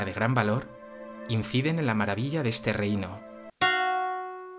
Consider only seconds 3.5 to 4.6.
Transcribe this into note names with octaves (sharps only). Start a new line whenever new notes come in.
F#4 F5